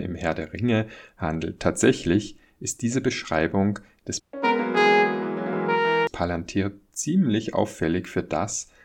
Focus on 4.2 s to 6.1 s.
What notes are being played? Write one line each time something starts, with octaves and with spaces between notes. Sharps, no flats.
C#4
G#3 B3 A#4
F#3 A#3
E3 G#3 G#4
G#3
F#3
E3
F#3
A#3
E3 G#3
A#4
E3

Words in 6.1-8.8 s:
Palantir ziemlich auffällig für das,